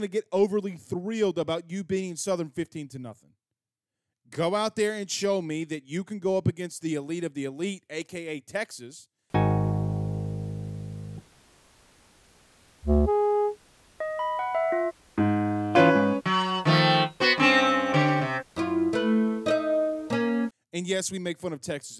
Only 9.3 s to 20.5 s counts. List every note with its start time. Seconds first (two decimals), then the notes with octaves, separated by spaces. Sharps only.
9.34 G#1 D#4 F#4 G#5
12.85 D2
13.07 G#4
14.00 D#5
14.19 B5
14.39 F#5
14.55 E5
14.72 F4
15.18 G#2
15.75 E3 C#4 F4 B4 C#5
15.95 G#2
16.26 F#3
16.65 D#3 F3 A3
17.20 B3 F#4 C5
17.38 G2 C4 C#4
17.94 D3 G4 C#5
18.21 C3
18.56 F#2 E4 F4
18.93 A3 B4
19.46 D#4 D#5 E5
20.10 A#3 C#4